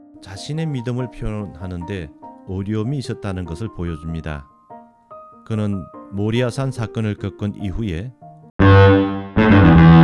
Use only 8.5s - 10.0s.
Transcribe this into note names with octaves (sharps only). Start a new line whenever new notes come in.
G2
A2
G2
E2
E2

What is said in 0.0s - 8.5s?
자신의 믿음을 표현하는데 어려움이 있었다는 것을 보여줍니다. 그는 모리아산 사건을 겪은 이후에